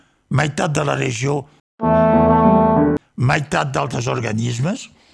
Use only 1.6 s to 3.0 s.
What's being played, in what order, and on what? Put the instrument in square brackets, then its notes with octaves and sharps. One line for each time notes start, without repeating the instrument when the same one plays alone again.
[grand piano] E2 [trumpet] A3
[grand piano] E2
[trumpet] A3
[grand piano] G3
D3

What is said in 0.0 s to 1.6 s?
meitat de la regió,